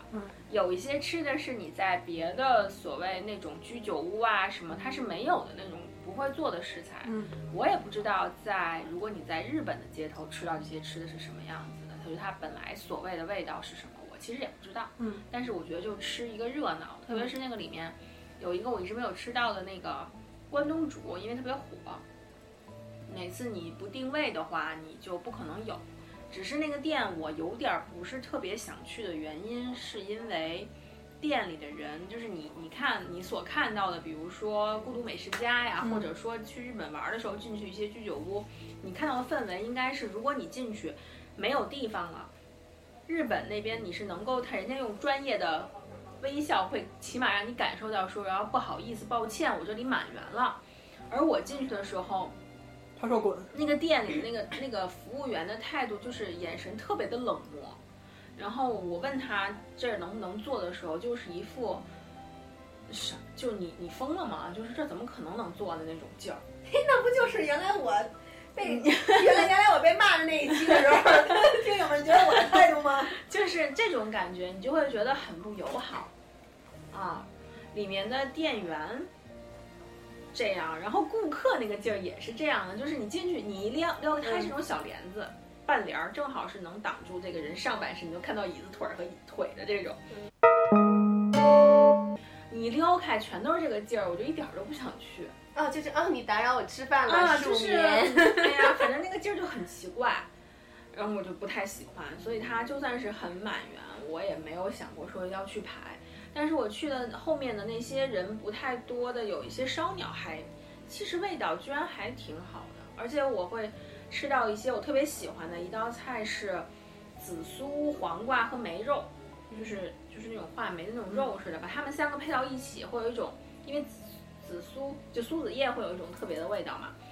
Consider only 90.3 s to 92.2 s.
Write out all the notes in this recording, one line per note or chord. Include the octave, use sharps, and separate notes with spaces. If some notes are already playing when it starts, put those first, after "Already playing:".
A#4 E5 D#6
G#3 D#6
C#4 D4 A4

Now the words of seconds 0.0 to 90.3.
嗯，有一些吃的是你在别的所谓那种居酒屋啊什么，它是没有的那种不会做的食材。嗯，我也不知道在如果你在日本的街头吃到这些吃的是什么样子的，就是它本来所谓的味道是什么，我其实也不知道。嗯，但是我觉得就吃一个热闹，特别是那个里面有一个我一直没有吃到的那个关东煮，因为特别火。每次你不定位的话，你就不可能有。只是那个店我有点儿不是特别想去的原因，是因为店里的人，就是你你看你所看到的，比如说孤独美食家呀，嗯或者说去日本玩的时候进去一些居酒屋，你看到的氛围应该是，如果你进去没有地方了，日本那边你是能够他人家用专业的微笑会起码让你感受到说，然后不好意思，抱歉，我这里满员了。而我进去的时候，他说滚。那个店里那个那个服务员的态度就是眼神特别的冷漠，然后我问他这儿能不能做的时候，就是一副是就你你疯了吗？就是这怎么可能能做的那种劲儿。嘿那不就是原来我被原来原来我被骂的那一期的时候，听友们觉得我的态度吗？就是这种感觉，你就会觉得很不友好啊。里面的店员这样，然后顾客那个劲儿也是这样的，就是你进去，你一撩撩开这种小帘子，半帘儿正好是能挡住这个人上半身，你就看到椅子腿儿和腿的这种。